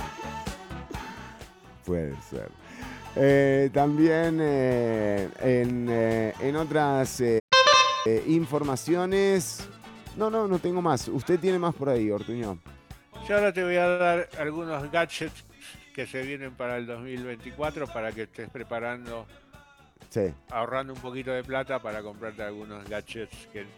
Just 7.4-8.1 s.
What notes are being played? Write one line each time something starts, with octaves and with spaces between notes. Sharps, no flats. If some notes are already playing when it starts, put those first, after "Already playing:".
C5
D5
C5